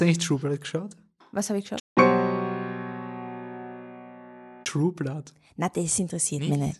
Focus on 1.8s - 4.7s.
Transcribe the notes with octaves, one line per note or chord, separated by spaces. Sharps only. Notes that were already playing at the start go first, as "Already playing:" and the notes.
B2 F#3 G3 C5 C#6 C#7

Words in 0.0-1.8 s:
du nicht True Blood geschaut? Was habe ich geschaut?